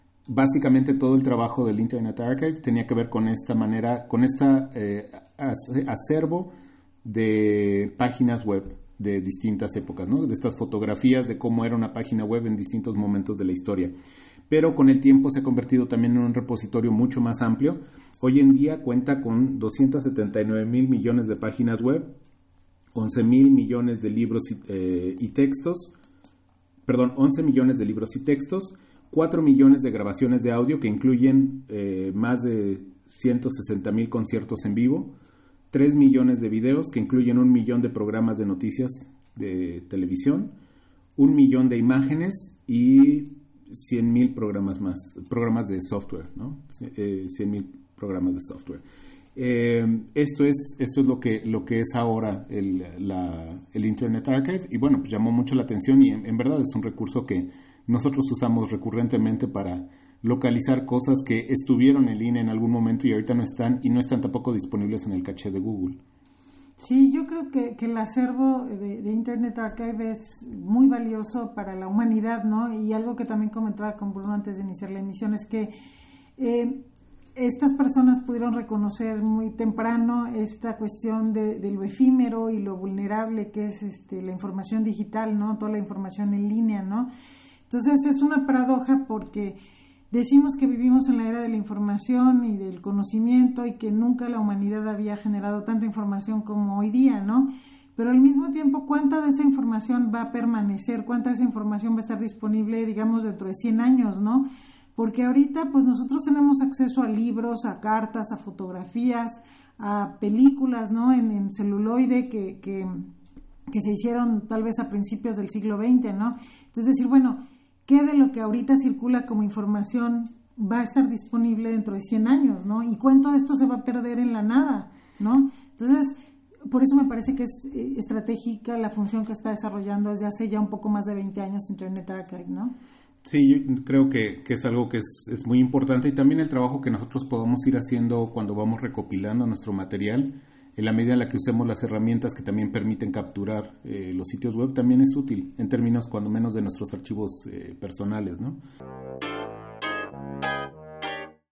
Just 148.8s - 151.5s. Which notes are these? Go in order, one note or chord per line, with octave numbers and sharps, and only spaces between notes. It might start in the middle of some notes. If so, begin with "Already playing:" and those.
Already playing: C2 C3
A1 A2 D4 F4 A4 C5
G1 G2 D#4 G#4 C5
C#2 C#3
G#4 B4 D#5 G5
D#2 D#3
D4 G4 A#4 C#5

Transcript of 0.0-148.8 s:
básicamente todo el trabajo del Internet Archive tenía que ver con esta manera, con esta eh, acervo de páginas web de distintas épocas, ¿no? de estas fotografías de cómo era una página web en distintos momentos de la historia. Pero con el tiempo se ha convertido también en un repositorio mucho más amplio. Hoy en día cuenta con 279 mil millones de páginas web, 11 mil millones de libros y, eh, textos, perdón, 11 millones de libros y textos, 4 millones de grabaciones de audio que incluyen eh, más de 160 mil conciertos en vivo, 3 millones de videos que incluyen un millón de programas de noticias de televisión, un millón de imágenes y 100 mil programas más, programas de software, ¿no? 100 eh, mil programas de software. Eh, esto es esto es lo que lo que es ahora el, el Internet Archive y bueno pues llamó mucho la atención y en verdad es un recurso que nosotros usamos recurrentemente para localizar cosas que estuvieron en línea en algún momento y ahorita no están y no están tampoco disponibles en el caché de Google. Sí, yo creo que, el acervo de, Internet Archive es muy valioso para la humanidad, ¿no? Y algo que también comentaba con Bruno antes de iniciar la emisión es que eh, estas personas pudieron reconocer muy temprano esta cuestión de, lo efímero y lo vulnerable que es este, la información digital, ¿no? Toda la información en línea, ¿no? Entonces es una paradoja porque decimos que vivimos en la era de la información y del conocimiento y que nunca la humanidad había generado tanta información como hoy día, ¿no? Pero al mismo tiempo, ¿cuánta de esa información va a permanecer? ¿Cuánta de esa información va a estar disponible, digamos, dentro de 100 años, ¿no? Porque ahorita, pues nosotros tenemos acceso a libros, a cartas, a fotografías, a películas, ¿no? En, en celuloide que, que, que se hicieron tal vez a principios del siglo XX, ¿no? Entonces decir, bueno, qué de lo que ahorita circula como información va a estar disponible dentro de 100 años, ¿no? Y cuánto de esto se va a perder en la nada, ¿no? Entonces, por eso me parece que es eh, estratégica la función que está desarrollando desde hace ya un poco más de 20 años Internet Archive, ¿no? Sí, yo creo que, que es algo que es, es, muy importante y también el trabajo que nosotros podemos ir haciendo cuando vamos recopilando nuestro material en la medida en la que usemos las herramientas que también permiten capturar eh, los sitios web, también es útil en términos cuando menos de nuestros archivos eh, personales, ¿no?